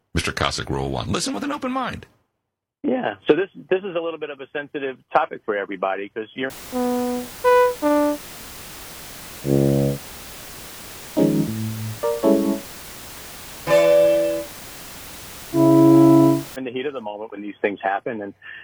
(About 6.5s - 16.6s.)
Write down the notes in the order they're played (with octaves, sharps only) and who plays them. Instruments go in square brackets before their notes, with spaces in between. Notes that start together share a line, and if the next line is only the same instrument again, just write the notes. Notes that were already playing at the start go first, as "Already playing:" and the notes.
[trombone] B3
B4
D4
[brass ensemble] C#2
[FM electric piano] D#3 F3 G#3 C#4 D#4
A2
A#4 D5
G3 G#3 C#4 E4 A4 C#5
[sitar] E3 D5
[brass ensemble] C#3 E4